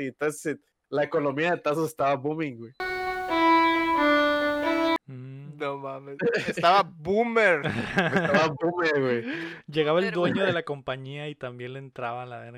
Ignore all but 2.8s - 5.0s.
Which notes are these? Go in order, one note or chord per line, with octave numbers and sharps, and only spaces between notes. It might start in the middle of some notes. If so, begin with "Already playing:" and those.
Already playing: F#4
E4
D4
E4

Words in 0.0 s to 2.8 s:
Y entonces la economía de tazos estaba booming, güey.